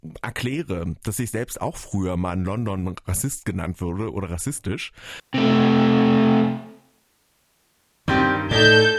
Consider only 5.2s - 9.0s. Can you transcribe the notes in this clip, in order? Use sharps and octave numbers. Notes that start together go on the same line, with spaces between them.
C3 A3
G2 D#3 G3 C4 G4
A2 D#4 A4 C#5 D5 G6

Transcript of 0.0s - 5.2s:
erkläre, dass ich selbst auch früher mal in London Rassist genannt wurde oder rassistisch,